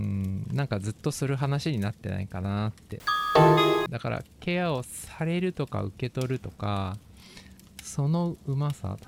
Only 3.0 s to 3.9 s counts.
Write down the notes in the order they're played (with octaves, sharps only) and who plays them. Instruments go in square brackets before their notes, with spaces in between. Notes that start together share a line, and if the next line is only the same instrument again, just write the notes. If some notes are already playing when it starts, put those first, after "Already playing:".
[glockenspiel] D6 D#6 G#6
[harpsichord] D#3 [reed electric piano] E4 F4 G4 [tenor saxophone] A4 [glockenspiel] C6
[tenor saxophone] G#4